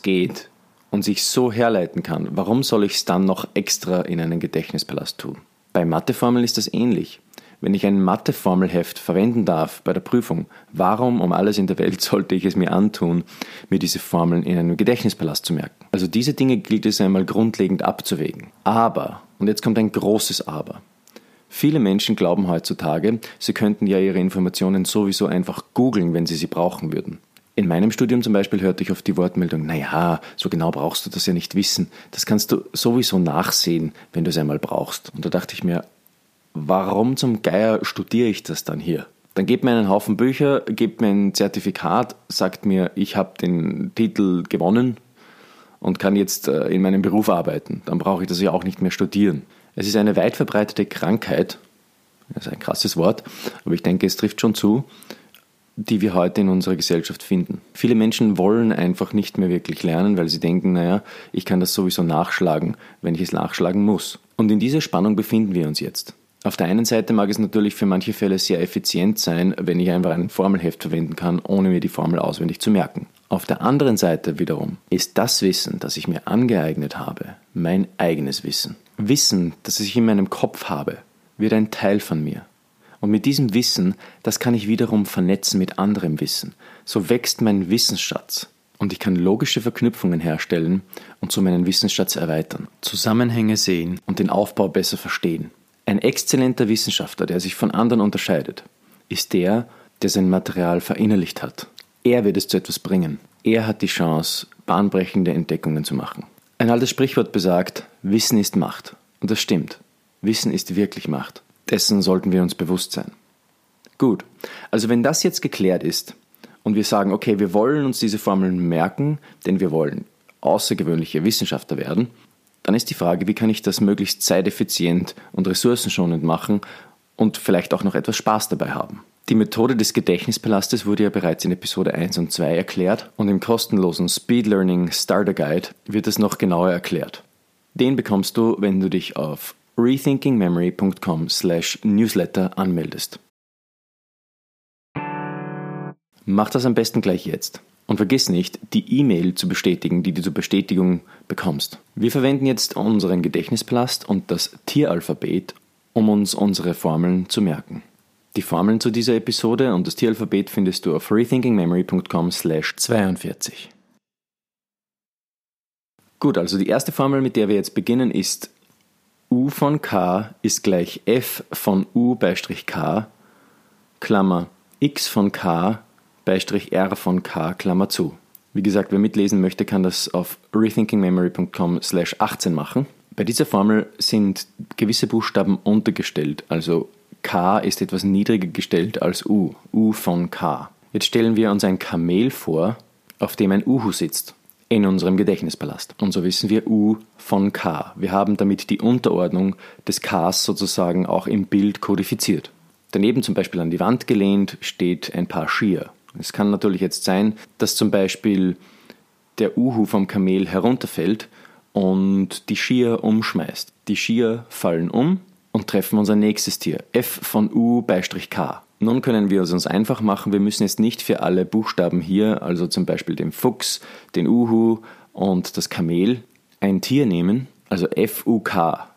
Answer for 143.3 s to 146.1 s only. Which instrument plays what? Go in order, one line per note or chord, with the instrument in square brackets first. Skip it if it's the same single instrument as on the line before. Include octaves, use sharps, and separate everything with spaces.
[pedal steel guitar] D3 E3 F#3 D4 A5